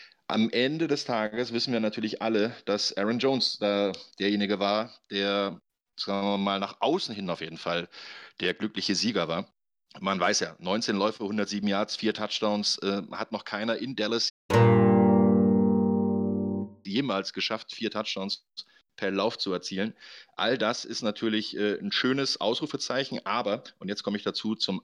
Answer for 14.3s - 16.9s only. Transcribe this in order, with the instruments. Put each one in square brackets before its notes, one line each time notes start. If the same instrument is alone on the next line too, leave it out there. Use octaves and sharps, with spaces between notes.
[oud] G2 A#2